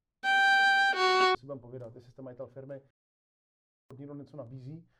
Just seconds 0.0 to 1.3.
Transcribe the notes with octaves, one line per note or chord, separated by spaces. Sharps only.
G5
F#4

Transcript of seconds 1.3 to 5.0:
si budeme povědat, jestli jste majitel firmy, někdo něco nabízí.